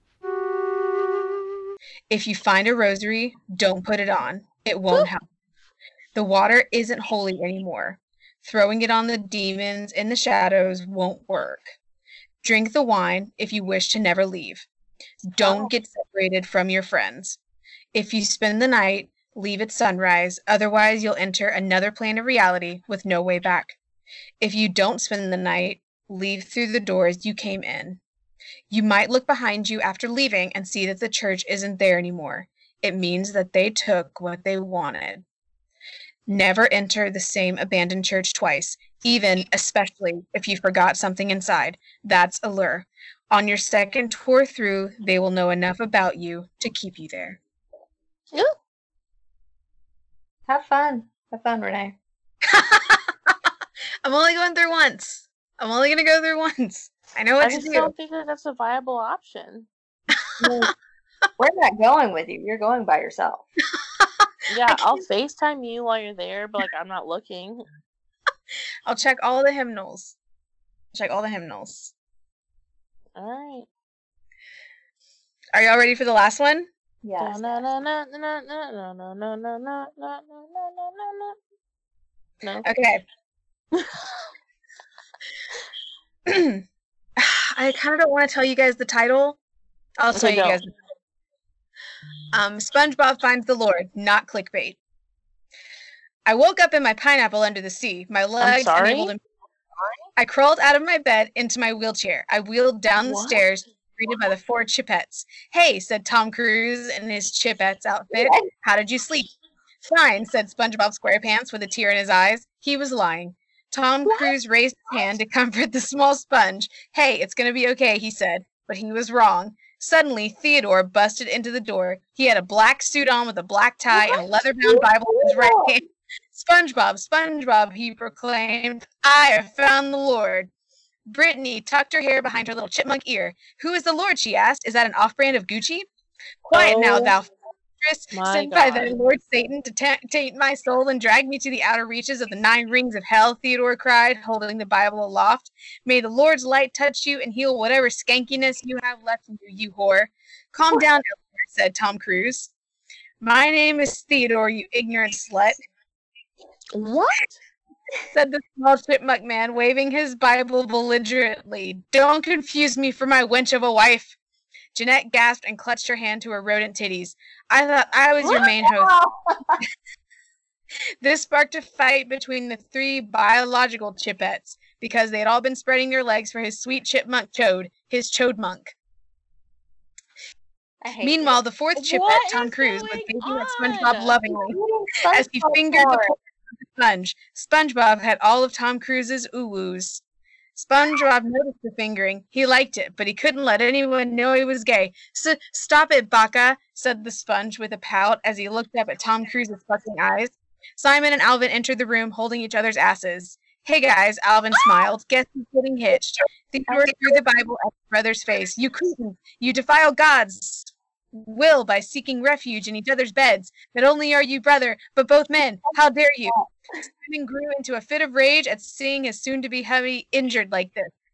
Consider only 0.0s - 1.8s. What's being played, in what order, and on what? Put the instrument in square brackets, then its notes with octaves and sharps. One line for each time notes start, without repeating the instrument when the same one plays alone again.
[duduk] F#4 [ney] G4